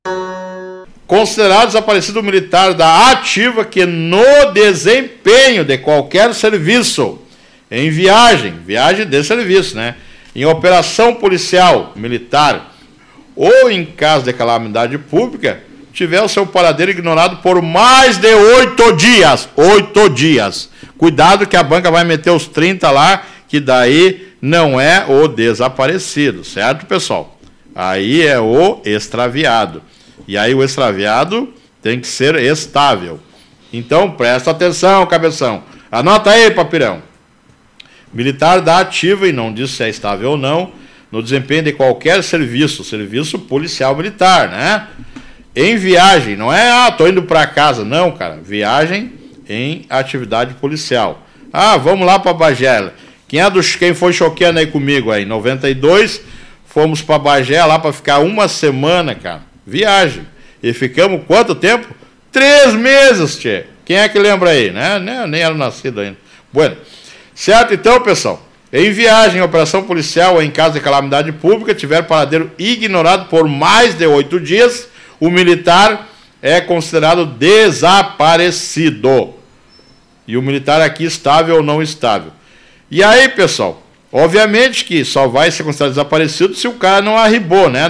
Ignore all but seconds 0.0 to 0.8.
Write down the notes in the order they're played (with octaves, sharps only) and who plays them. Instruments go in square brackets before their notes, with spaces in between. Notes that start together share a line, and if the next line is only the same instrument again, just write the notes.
[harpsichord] F#3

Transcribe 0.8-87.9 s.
considerado desaparecido militar da ativa que no desempenho de qualquer serviço, em viagem, viagem de serviço, né? Em operação policial, militar, ou em caso de calamidade pública, tiver o seu paradeiro ignorado por mais de oito dias. Oito dias. Cuidado que a banca vai meter os 30 lá, que daí não é o desaparecido, certo, pessoal? Aí é o extraviado. E aí o extraviado tem que ser estável. Então presta atenção, cabeção. Anota aí, papirão. Militar dá ativa e não diz se é estável ou não no desempenho de qualquer serviço, serviço policial militar, né? em viagem, não é, ah, tô indo para casa, não, cara, viagem em atividade policial. Ah, vamos lá para Bagé. Quem é dos quem foi choqueando aí comigo aí? 92, fomos para Bagé lá para ficar uma semana, cara. Viagem. E ficamos quanto tempo? Três meses, tchê. Quem é que lembra aí, né? Nem, nem era nascido ainda. Bueno, certo então, pessoal. Em viagem, operação policial ou em caso de calamidade pública, tiver paradeiro ignorado por mais de oito dias, o militar é considerado desaparecido. E o militar aqui estável ou não estável. E aí, pessoal, Obviamente que só vai ser considerado desaparecido se o cara não arribou, né?